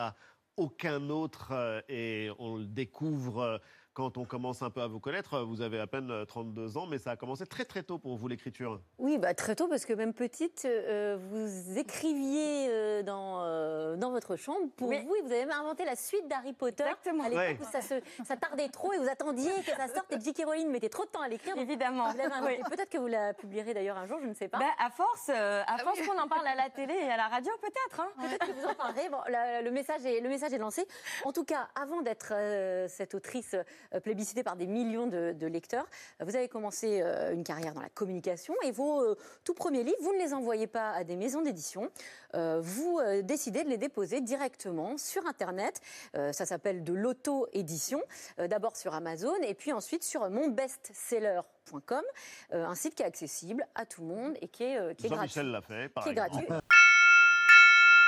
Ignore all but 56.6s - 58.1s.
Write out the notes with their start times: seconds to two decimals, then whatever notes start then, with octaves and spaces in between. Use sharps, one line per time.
56.71 F6 A6 C#7 E7
57.49 F6 A6 C#7 E7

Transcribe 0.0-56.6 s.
à aucun autre. euh, et on le découvre euh, quand on commence un peu à vous connaître. Vous avez à peine euh, 32 ans, mais ça a commencé très très tôt pour vous l'écriture. Oui, bah, très tôt, parce que même petite, euh, vous écriviez euh, dans, euh, dans votre chambre pour vous, et vous avez même inventé la suite d'Harry Potter. Exactement. À l'époque Ouais. où ça, se, ça tardait trop et vous attendiez que ça sorte, et J.K. Rowling mettait trop de temps à l'écrire. Évidemment. vous l'avez inventé. Oui. Peut-être que vous la publierez d'ailleurs un jour, je ne sais pas. Ben, à force, euh, à force qu'on en parle à la télé et à la radio, peut-être. hein. Peut-être que vous en parlerez. Bon, la- le, message est, le message est lancé. En tout cas, avant d'être euh, cette autrice euh, plébiscitée par des millions de, lecteurs, vous avez commencé euh, une carrière dans la communication et vos tout premiers livres, vous ne les envoyez pas à des maisons d'édition. Vous décidez de les déposer directement sur Internet. Ça s'appelle de l'auto-édition. D'abord sur Amazon et puis ensuite sur euh, un site qui est accessible à tout le monde et qui est, euh, qui est gratuit Jean-Michel l'a fait, par qui est gratuit.